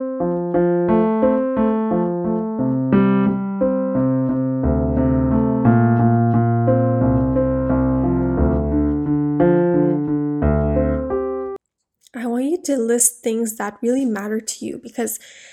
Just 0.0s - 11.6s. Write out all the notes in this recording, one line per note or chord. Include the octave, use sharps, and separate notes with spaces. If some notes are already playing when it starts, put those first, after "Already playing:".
Already playing: C4
F3
F3
A3
C4
A3
F3
A3
C3
G3
G3
C4
C3
C3
D2
C3
A3
A#2
A#2
A#2
C4
C2
C4
C2
F3
D2
D3
D3
F3
D3
D3
D2
C4
G4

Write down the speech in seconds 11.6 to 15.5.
I want you to list things that really matter to you because